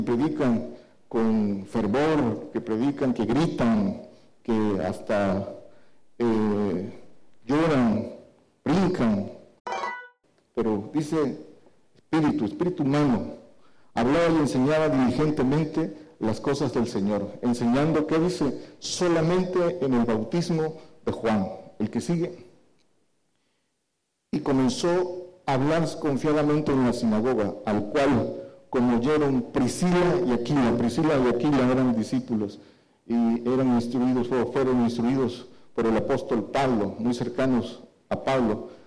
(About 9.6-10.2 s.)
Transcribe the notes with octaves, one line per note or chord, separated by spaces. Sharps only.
B4
G5
C#5
B4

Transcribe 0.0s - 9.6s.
predican con fervor, que predican, que gritan, que hasta eh, lloran, brincan,